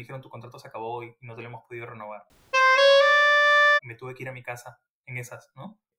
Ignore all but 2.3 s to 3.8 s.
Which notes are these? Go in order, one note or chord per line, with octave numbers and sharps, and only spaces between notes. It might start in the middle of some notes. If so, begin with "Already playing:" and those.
C5
C#5
D5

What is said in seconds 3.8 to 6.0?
Me tuve que ir a mi casa en esas, ¿no?